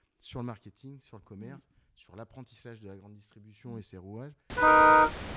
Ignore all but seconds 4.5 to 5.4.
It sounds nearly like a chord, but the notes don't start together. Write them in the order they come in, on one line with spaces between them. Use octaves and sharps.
B4 D#4 A#4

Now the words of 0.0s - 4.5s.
sur le marketing, sur le commerce, sur l'apprentissage de la grande distribution et ses rouages.